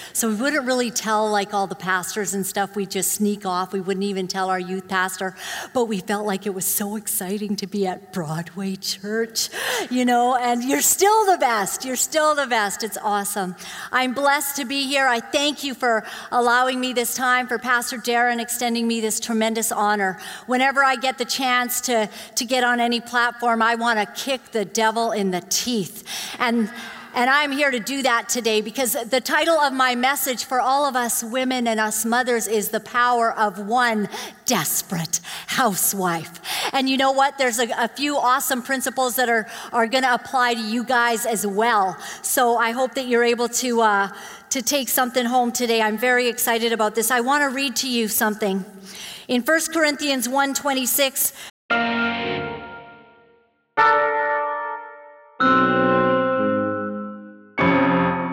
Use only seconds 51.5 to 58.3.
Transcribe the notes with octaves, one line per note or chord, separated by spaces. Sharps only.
F#2 A#3 C4 F5
D2 A#4
D4 A4 A#4
B1 C4 E6 F#6
G#2
F2 C3 C#4 C#7